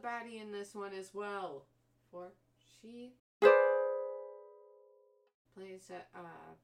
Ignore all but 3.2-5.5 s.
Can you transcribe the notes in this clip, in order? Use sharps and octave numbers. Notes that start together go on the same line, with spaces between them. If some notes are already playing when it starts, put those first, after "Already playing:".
G#4 B4 C5 D5